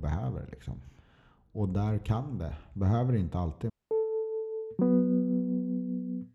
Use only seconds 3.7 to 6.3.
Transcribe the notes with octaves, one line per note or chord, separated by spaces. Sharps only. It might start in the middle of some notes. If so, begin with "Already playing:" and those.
A4
F#3 B3